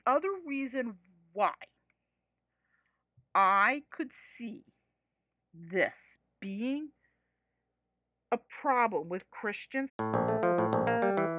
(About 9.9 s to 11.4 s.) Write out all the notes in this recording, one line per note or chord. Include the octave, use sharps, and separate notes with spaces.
A2
A#1
A3
F3
A2
A#1
A#3
G3
E3